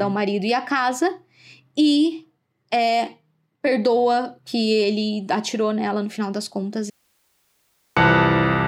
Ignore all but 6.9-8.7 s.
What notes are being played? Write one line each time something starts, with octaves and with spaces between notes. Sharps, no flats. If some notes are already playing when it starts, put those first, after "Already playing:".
C2 F2 E3 A5 F#6 C#7